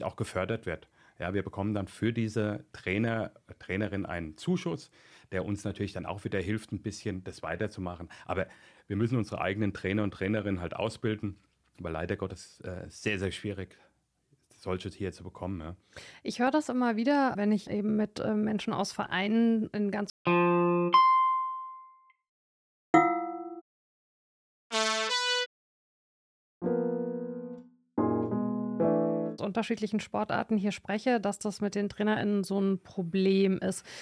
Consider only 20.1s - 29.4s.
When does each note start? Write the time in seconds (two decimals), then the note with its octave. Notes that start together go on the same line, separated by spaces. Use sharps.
20.27 F3
20.94 C6
22.94 E4 F4 F5 F#5 D#6 E6
24.72 A3
25.09 B4
26.62 F3 A#3 B3
27.98 F#2 A#2 D#4 G#4 C6
28.30 B2 G#3
28.80 E3 A3 D4